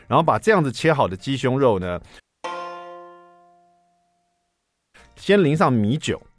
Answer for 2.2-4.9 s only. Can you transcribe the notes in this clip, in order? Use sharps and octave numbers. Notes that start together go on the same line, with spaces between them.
F3 F4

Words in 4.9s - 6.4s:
先淋上米酒。